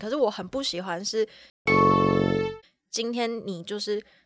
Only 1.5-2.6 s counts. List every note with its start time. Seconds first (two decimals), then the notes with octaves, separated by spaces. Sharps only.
1.67 F#1 A4 C#6